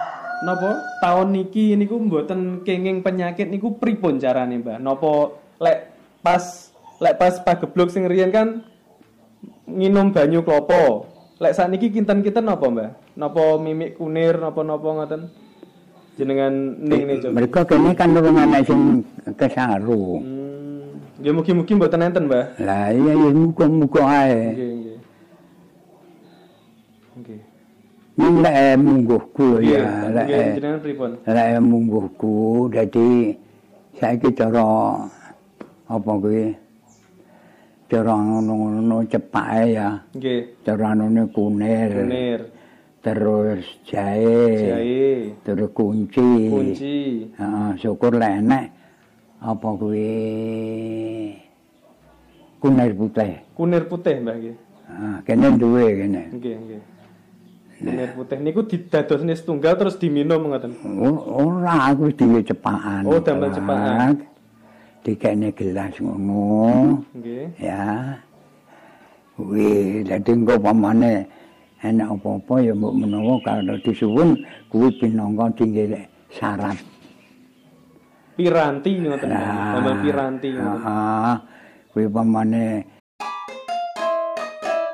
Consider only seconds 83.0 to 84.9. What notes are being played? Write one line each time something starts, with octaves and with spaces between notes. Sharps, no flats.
G#5 A#5 B5 D6
C5
F5
E4 A4 D#5 C6
D#5 D6 D#6
E4 F#4 D5 D#5